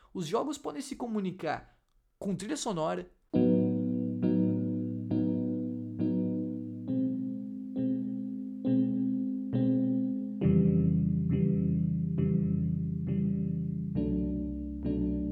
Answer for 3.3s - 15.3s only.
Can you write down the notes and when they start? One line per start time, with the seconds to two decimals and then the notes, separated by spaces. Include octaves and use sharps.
3.34 A2 F#3 B3 D#4
4.22 A2 F#3 B3 D#4
5.11 A2 F#3 B3 D#4
5.99 A2 F#3 B3 D#4
6.88 B2 G#3 C4
7.76 B2 G#3 C4
8.65 B2 G#3 C4
9.53 B2 G#3 C4
10.41 F2 C#3 E3 G3
11.30 F2 C#3 E3 G3
12.18 F2 C#3 E3 G3
13.07 F2 C#3 E3 G3
13.95 C2 B2 F#3 A3 D4
14.83 C2 B2 F#3 A3 D4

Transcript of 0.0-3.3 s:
Os jogos podem se comunicar com trilha sonora,